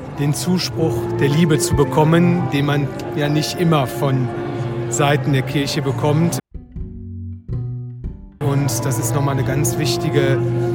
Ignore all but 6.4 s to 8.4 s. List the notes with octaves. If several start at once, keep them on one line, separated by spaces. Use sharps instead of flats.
B3
F#2 A#3
B2 B3
G3 D4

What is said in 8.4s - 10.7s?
Und das ist nochmal eine ganz wichtige,